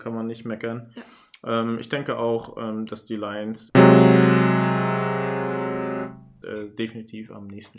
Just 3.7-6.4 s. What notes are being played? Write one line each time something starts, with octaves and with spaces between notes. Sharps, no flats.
C3 F#3 G#3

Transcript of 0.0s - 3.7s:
kann man nicht meckern. Ja. Ähm, ich denke auch, ähm, dass die Lions